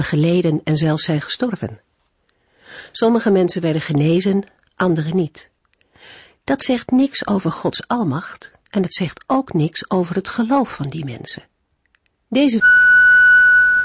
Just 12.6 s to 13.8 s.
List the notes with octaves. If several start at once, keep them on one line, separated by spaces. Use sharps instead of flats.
F#6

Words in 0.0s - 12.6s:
geleden en zelfs zijn gestorven. Sommige mensen werden genezen, anderen niet. Dat zegt niks over Gods almacht en het zegt ook niks over het geloof van die mensen. Deze